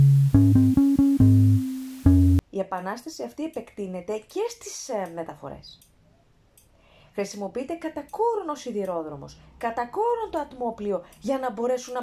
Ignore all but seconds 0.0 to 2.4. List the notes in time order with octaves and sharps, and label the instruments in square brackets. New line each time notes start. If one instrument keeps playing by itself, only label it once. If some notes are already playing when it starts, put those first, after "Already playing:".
Already playing: [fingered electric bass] C#3
G#2 C#4
C4
C#4
C#4
G#2 C4
F2 C#4